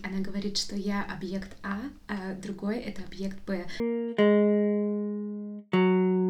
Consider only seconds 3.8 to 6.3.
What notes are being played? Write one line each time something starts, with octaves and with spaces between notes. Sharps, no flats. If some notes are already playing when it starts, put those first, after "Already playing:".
Already playing: A#3
G#3
F#3